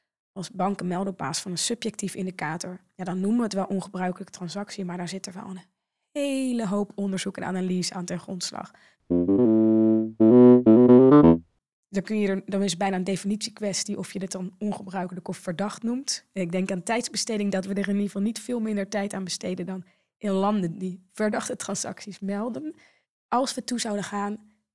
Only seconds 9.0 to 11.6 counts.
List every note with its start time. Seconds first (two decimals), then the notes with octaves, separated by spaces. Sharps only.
9.10 F2
9.27 G2
9.37 B2
9.45 A2
10.20 A2
10.31 B2
10.65 A2
10.76 B2
10.88 B2
10.99 C3
11.11 D3
11.23 E2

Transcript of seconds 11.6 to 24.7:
Dan, kun je er, dan is het bijna een definitiekwestie of je dit dan ongebruikelijk of verdacht noemt. Ik denk aan tijdsbesteding dat we er in ieder geval niet veel minder tijd aan besteden dan in landen die verdachte transacties melden. Als we toe zouden gaan,